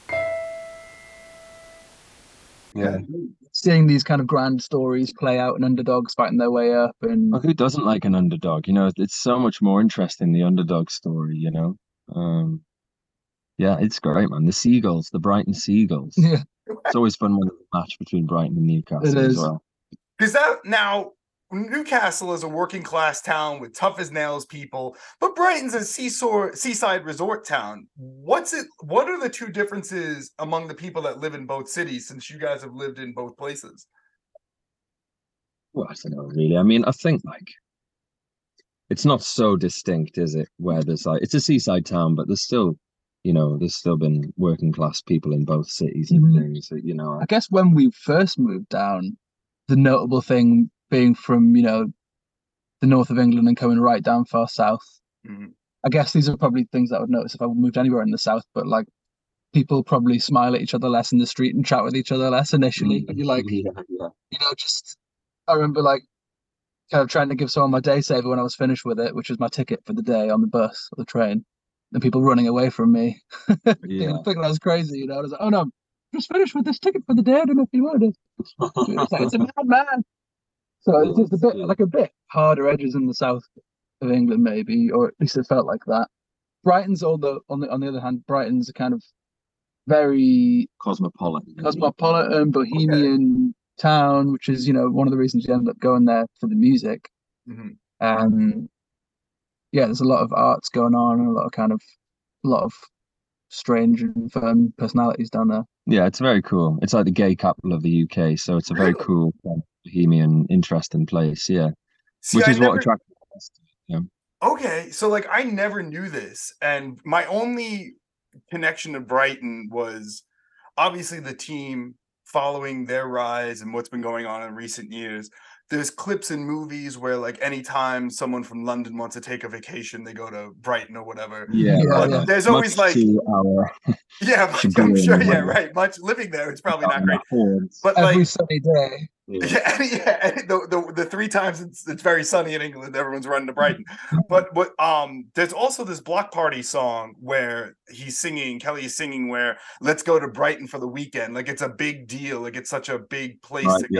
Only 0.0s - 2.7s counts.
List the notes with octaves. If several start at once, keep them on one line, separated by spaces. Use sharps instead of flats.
E5 C7